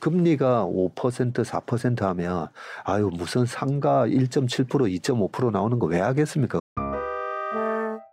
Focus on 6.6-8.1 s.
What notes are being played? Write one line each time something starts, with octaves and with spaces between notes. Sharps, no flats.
C#2 D6
G4 B4 D#5
A3 E5 G5